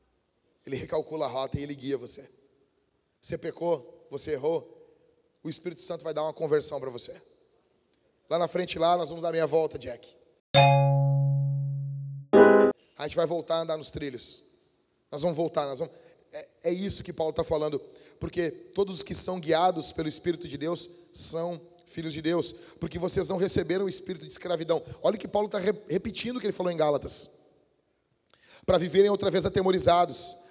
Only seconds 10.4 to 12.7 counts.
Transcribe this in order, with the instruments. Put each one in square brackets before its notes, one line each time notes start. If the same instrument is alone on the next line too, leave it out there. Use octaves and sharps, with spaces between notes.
[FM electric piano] C#3 [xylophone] C#5 F5 G#5
[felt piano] G#3 C4 B4 [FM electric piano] E4 G4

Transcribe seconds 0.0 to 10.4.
Ele recalcula a rota e ele guia você. Você pecou, você errou, o Espírito Santo vai dar uma conversão para você. Lá na frente, lá, nós vamos dar meia volta, Jack.